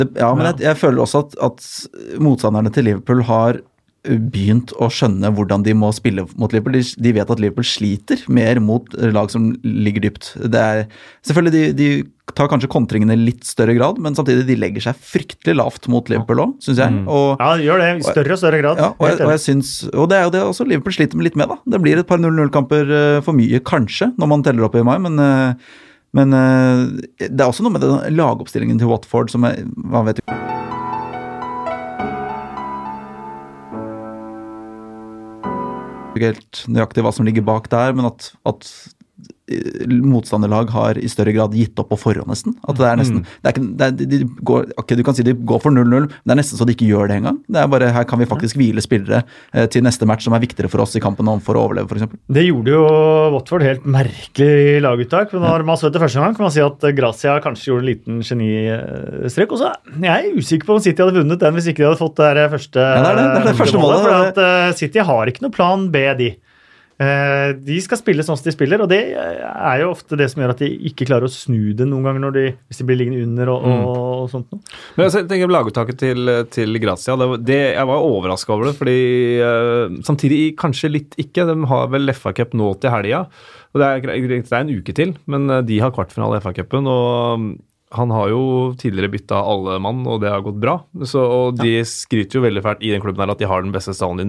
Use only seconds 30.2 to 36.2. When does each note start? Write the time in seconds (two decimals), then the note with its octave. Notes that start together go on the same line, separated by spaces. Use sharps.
30.28 E2 B2 A3 F#5
30.49 A5
30.71 B5
30.93 A5
31.13 F#5
31.42 B5
31.66 E5
31.71 F#5
31.99 C#2 C#3 A3 F#5
32.29 A5
32.57 B5
32.85 A5
33.72 A2 A3 C#4
35.43 C#2 C#3 F#3 B3 B5